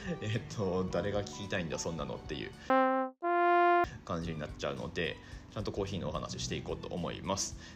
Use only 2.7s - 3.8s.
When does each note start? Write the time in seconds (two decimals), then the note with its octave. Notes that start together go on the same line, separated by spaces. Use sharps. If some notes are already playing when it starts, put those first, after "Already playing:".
Already playing: C4
3.24 F4